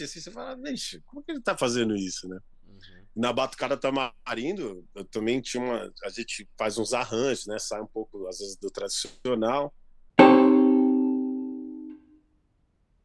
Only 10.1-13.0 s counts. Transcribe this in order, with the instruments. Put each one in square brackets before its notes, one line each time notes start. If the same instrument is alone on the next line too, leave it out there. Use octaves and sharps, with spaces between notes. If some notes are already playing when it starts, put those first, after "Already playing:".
[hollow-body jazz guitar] C4 D#4 G4 A4 C5 C#5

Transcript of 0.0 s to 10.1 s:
Assim, você fala, bicho, como que ele tá fazendo isso, né? Uhum. Na Batucada Tamarindo, eu também tinha uma. A gente faz uns arranjos, né? Sai um pouco, às vezes, do tradicional.